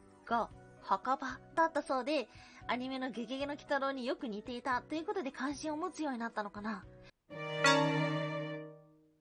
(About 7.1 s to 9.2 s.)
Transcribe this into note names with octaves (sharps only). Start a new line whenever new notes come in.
D#3 D5
C#4 A5 A#5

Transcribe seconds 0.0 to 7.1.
が墓場だったそうで、アニメのゲゲゲの鬼太郎によく似ていたということで関心を持つようになったのかな。